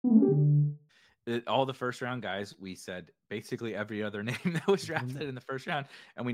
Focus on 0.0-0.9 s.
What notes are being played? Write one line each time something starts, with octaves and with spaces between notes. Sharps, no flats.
B3
A3
C#4
G4
D3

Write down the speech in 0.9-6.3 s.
it, all the first round guys. We said basically every other name that was drafted in the first round, and we